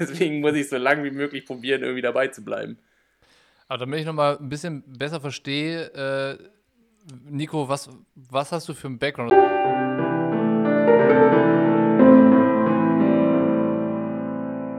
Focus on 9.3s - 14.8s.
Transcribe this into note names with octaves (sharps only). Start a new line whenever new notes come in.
D4 G4
C3
E3
A3
D4
A#4
C3
A4
E3
A3
A2 C4
A2
E3
G3
A2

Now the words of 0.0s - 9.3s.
Deswegen muss ich so lange wie möglich probieren, irgendwie dabei zu bleiben. Aber damit ich nochmal ein bisschen besser verstehe, äh, Nico, was, was hast du für einen Background?